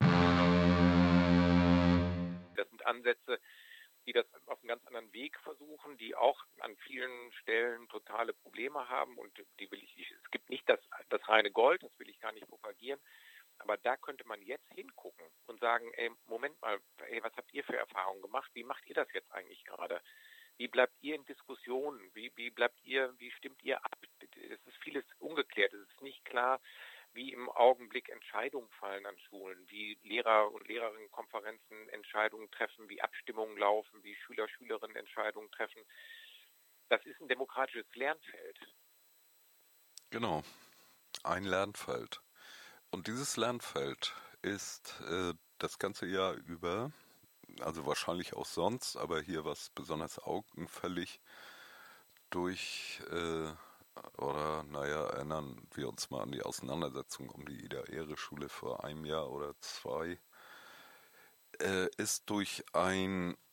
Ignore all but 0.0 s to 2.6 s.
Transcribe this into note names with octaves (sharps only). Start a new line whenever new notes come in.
C2 F2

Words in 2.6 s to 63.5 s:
Das sind Ansätze, die das auf einem ganz anderen Weg versuchen, die auch an vielen Stellen totale Probleme haben und die will ich, es gibt nicht das, das reine Gold, das will ich gar nicht propagieren, aber da könnte man jetzt hingucken und sagen, ey, Moment mal, ey, was habt ihr für Erfahrungen gemacht? Wie macht ihr das jetzt eigentlich gerade? Wie bleibt ihr in Diskussionen? Wie, wie bleibt ihr, wie stimmt ihr ab? Es ist vieles ungeklärt. Es ist nicht klar, wie im Augenblick Entscheidungen fallen an Schulen, wie Lehrer und Lehrerinnenkonferenzen Entscheidungen treffen, wie Abstimmungen laufen, wie Schüler, Schülerinnen Entscheidungen treffen. Das ist ein demokratisches Lernfeld. Genau, ein Lernfeld. Und dieses Lernfeld ist äh, das ganze Jahr über, also wahrscheinlich auch sonst, aber hier was besonders augenfällig durch, äh, oder naja, erinnern wir uns mal an die Auseinandersetzung um die Ida-Ehre-Schule vor einem Jahr oder zwei, äh, ist durch ein,